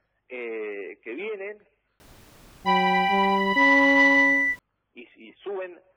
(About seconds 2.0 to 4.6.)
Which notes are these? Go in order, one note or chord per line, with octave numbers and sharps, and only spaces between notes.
F#3 G5 B5
G3
C#4 B6